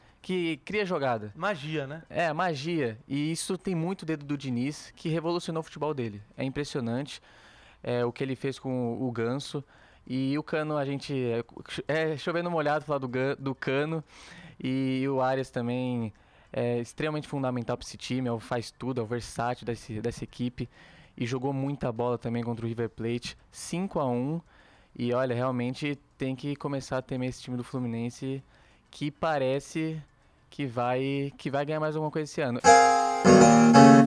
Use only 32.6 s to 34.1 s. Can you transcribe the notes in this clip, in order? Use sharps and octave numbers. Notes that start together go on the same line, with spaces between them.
C4 G#4 A#4 F5
B1 G2 D#3 A#5
D#2 A#2 A#4
D#2 C#3 A3 C#4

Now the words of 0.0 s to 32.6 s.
que cria jogada. Magia, né? É, magia. E isso tem muito dedo do Diniz, que revolucionou o futebol dele. É impressionante é, o que ele fez com o, Ganso. E o Cano, a gente. É, é chovendo molhado falar do, do Cano. E o Arias também é extremamente fundamental para esse time. É o faz tudo, é o versátil desse, dessa equipe. E jogou muita bola também contra o River Plate. 5 a 1 E olha, realmente tem que começar a temer esse time do Fluminense que parece que vai que vai ganhar mais alguma coisa esse ano.